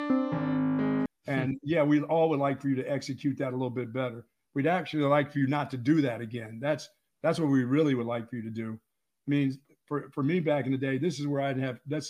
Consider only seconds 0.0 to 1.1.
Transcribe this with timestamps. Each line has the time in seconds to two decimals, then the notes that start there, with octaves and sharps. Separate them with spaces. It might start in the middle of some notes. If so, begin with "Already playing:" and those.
Already playing: D4
0.10 C4
0.32 G#1
0.79 G#3